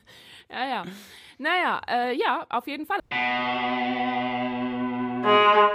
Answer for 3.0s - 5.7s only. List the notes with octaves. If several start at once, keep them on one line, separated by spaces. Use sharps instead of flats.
B2
G#3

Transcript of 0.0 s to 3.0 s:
ja, ja. Naja, äh, ja, auf jeden Fall.